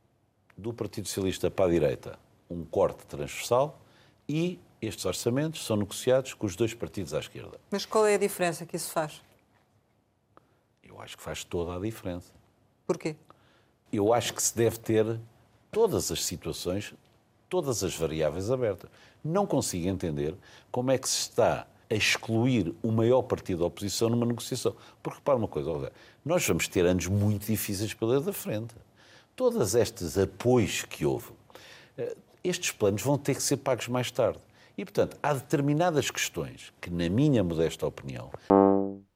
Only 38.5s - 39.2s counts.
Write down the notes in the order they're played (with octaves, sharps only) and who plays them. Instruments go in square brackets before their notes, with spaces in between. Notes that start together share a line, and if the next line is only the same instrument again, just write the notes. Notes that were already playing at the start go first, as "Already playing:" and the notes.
Already playing: [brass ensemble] G2